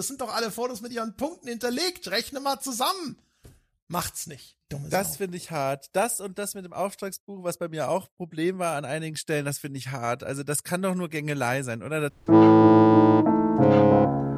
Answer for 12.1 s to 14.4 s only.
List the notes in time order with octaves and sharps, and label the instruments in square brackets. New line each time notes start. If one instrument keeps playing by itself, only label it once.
[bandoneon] A2 [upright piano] E3
[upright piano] G#2
D#4
A3
[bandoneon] G#2 [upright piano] C#3
[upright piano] C#2